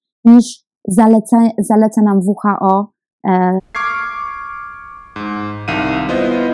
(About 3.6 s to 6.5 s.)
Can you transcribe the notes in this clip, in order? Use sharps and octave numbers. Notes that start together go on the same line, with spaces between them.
C#6 D6 F6 G#6 C7
G#2
C2 D#3 F5 D#7
B3 E4 F4 C5 D#5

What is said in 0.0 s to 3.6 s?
niż zaleca, zaleca nam WHO